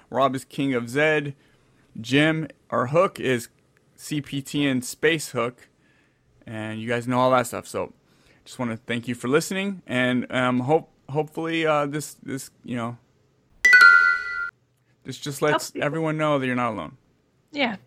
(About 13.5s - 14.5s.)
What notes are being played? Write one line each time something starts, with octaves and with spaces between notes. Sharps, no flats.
B6
F#6
F6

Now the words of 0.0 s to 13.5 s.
Rob is King of Zed. Jim, our hook is CPTN Space Hook. And you guys know all that stuff. So just want to thank you for listening. And um, hope hopefully uh, this, this, you know,